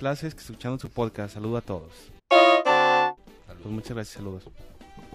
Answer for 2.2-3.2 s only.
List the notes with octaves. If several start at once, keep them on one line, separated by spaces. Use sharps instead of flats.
E4 F4 C#5 D#5
D3 C4 D4 F#4 A5